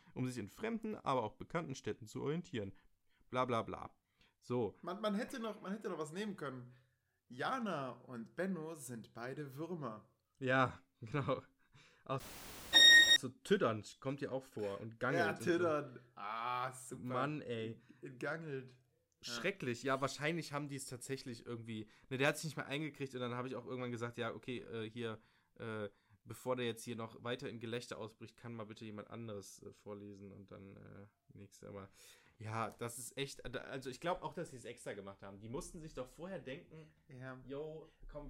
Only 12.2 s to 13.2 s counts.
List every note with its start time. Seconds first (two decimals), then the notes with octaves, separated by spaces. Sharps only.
12.74 A#6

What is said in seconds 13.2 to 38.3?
so Tüddern kommt hier auch vor und Gangelt. Ja, Tüddern. So. Ah, super. Mann, ey. Gangelt. Schrecklich. Ja, wahrscheinlich haben die es tatsächlich irgendwie. Ne, der hat sich nicht mehr eingekriegt und dann habe ich auch irgendwann gesagt, ja, okay, äh, hier, äh, bevor der jetzt hier noch weiter in Gelächter ausbricht, kann mal bitte jemand anderes äh, vorlesen und dann äh, nichts. Aber ja, das ist echt, also ich glaube auch, dass sie es extra gemacht haben. Die mussten sich doch vorher denken, ja. yo, komm,